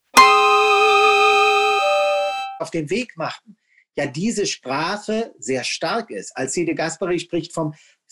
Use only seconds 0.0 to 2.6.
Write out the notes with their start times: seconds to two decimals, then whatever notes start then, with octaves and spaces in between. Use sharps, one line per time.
0.17 G#4 G5 C6 D#6 E6
1.81 D5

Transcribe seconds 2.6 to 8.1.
auf den Weg machten, ja diese Sprache sehr stark ist. Als de Gasperi spricht vom